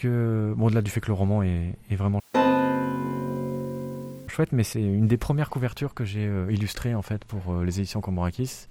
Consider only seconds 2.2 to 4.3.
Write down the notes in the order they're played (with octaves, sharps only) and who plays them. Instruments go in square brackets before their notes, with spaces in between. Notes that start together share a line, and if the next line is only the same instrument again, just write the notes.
[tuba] F#1 [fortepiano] C4 [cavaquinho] B4 D#5 A5